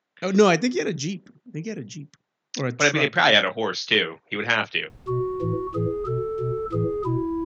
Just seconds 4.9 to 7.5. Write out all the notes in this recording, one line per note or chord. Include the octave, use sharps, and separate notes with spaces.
B2 F#4
A2 E3
A2 E3 G#4
B2 A4
B2
A2 E3 G#4
B2 E4